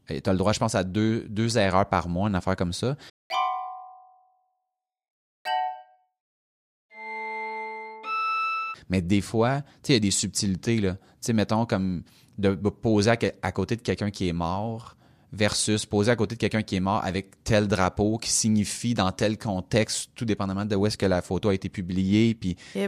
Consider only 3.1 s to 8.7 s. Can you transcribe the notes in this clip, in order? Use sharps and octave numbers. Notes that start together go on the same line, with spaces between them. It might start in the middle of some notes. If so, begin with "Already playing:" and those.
E5 F#5 G5 B5 C6 D6
D#5 F#5 A5 G6 E7 F#7
A3 C7
E6